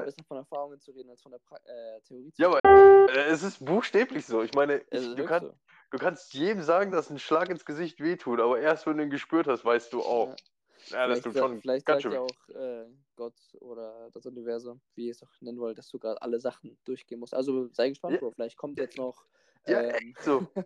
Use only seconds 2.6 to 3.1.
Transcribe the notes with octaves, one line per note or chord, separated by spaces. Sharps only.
G4